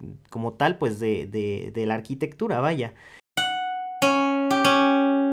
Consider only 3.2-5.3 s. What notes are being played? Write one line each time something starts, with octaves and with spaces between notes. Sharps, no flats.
F#5
C#4
G4
C#4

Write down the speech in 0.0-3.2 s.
como tal, pues de, de, la arquitectura, vaya.